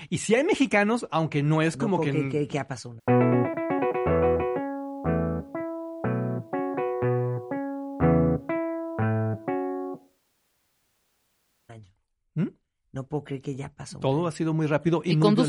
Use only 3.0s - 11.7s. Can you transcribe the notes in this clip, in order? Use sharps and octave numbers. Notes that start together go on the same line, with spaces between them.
B2 B3 F#4 B4
E4 A4
C#4 F#4
E4
E4
C#4 F#4
F#4 B4
F#4 B4
E2 E3 B3 A4 C#5
F#4 B4
F#4 B4
C#4
E2 E3 A3
E4
B2 F#3 A3
C#4 F#4
F#4 B4
B2 B3
C#4
E2 C#3 E3 B3
E4
A2 A3
C#4 F#4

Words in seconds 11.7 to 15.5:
año. ¿Mm? No puedo creer que ya pasó todo ha sido muy rápido y, Y muy conduce